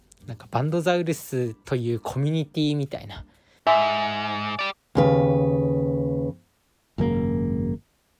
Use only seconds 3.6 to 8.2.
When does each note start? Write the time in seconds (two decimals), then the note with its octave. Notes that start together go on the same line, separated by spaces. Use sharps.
3.67 G#2 E5 G#5 C6
4.59 G4 D5
4.95 D#2 C#3 B4
6.98 G#1 F#2 C#3 A#3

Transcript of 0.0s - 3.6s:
なんかバンドザウルスというコミュニティみたいな